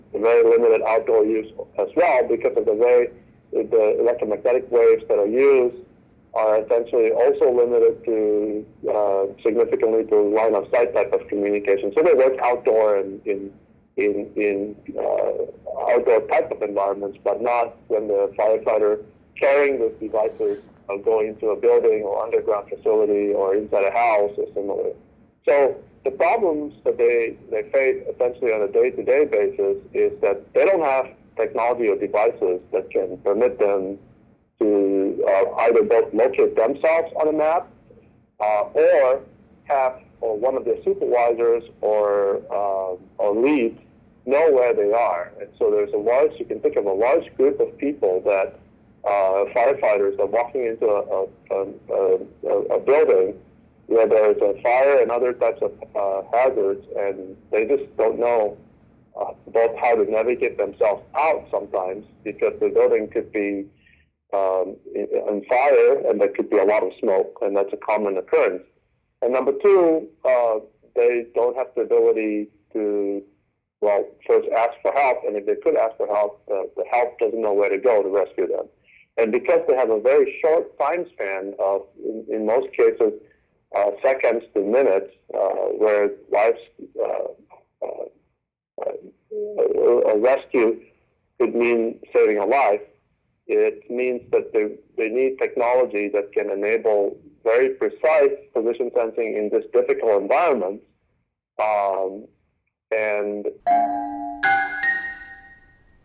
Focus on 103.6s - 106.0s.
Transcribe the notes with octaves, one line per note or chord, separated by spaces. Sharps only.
D4 F5
G5 F#6 G#6
A#6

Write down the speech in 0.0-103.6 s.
very limited outdoor use as well because of the way the electromagnetic waves that are used are essentially also limited to uh, significantly to line of sight type of communication. So they work outdoor and in in in uh, outdoor type of environments, but not when the firefighter carrying those devices are going into a building or underground facility or inside a house or similar. So the problems that they, they face essentially on a day-to-day basis is that they don't have technology or devices that can permit them to uh, either both locate themselves on a map uh, or have or one of their supervisors or uh, or leads know where they are. And so there's a large, you can think of a large group of people that uh, firefighters are walking into a, a, a, a, building where there's a fire and other types of uh, hazards, and they just don't know uh, both how to navigate themselves out sometimes because the building could be um, on fire, and there could be a lot of smoke, and that's a common occurrence. And number two, uh, they don't have the ability to, well, first ask for help, and if they could ask for help, uh, the help doesn't know where to go to rescue them. And because they have a very short time span of, in, in most cases, uh, seconds to minutes, uh, where lives, uh, uh, a rescue could mean saving a life, it means that they, they need technology that can enable very precise position sensing in this difficult environment. Um, and